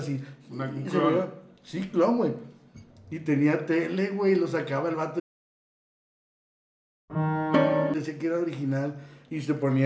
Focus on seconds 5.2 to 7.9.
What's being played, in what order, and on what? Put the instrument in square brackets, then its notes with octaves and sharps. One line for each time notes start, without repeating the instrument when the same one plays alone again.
[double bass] D#3
[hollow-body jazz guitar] G3 C#4 D4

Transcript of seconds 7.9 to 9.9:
decía que era original. Y se ponía